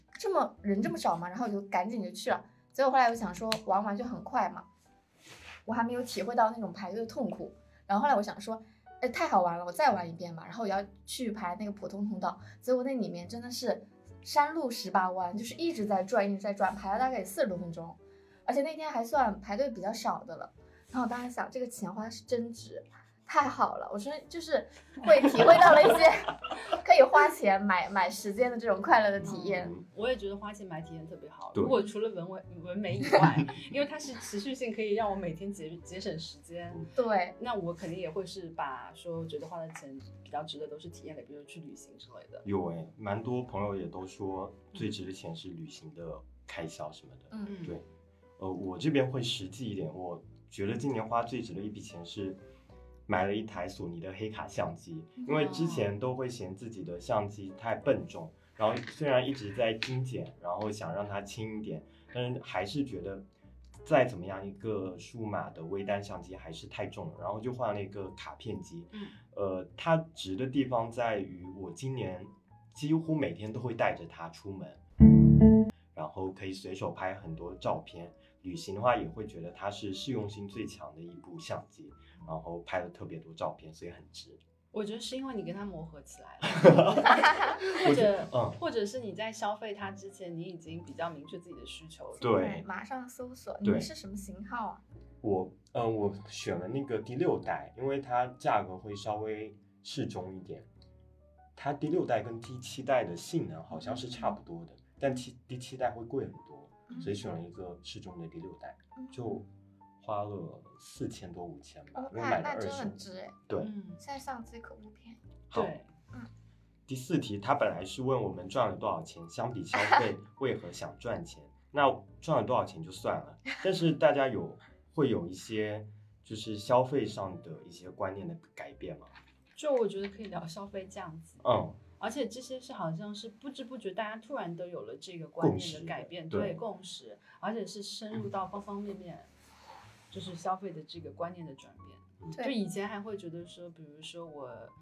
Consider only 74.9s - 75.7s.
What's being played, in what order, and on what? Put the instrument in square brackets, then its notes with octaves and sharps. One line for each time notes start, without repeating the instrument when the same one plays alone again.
[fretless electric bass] D1 A2 A3
A3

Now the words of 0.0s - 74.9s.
这么人这么少嘛，然后我就赶紧就去了。结果后来我想说玩完就很快嘛，我还没有体会到那种排队的痛苦。然后后来我想说，哎，太好玩了，我再玩一遍吧。然后我要去排那个普通通道，结果那里面真的是山路十八弯，就是一直在转，一直在转，排了大概四十多分钟，而且那天还算排队比较少的了。然后我当时想，这个钱花的是真值，太好了。我说就是会体会到了一些可以花钱买买时间的这种快乐的体验。嗯我也觉得花钱买体验特别好。如果除了纹纹纹眉以外，因为它是持续性，可以让我每天节节省时间。对，那我肯定也会是把说觉得花的钱比较值得都是体验的，比如去旅行之类的。有哎，蛮多朋友也都说最值的钱是旅行的开销什么的。嗯嗯，对，呃，我这边会实际一点，我觉得今年花最值的一笔钱是买了一台索尼的黑卡相机，因为之前都会嫌自己的相机太笨重，然后虽然一直在精简，然后想让它轻一点，但是还是觉得再怎么样一个数码的微单相机还是太重了，然后就换了一个卡片机，嗯，呃，它值的地方在于我今年几乎每天都会带着它出门。